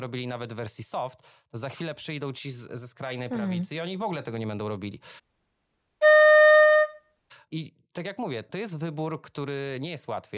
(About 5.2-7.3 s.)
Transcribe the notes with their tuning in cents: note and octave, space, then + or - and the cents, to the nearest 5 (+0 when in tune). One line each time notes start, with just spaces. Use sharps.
D#5 -35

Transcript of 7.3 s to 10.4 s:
I tak jak mówię, to jest wybór, który nie jest łatwy.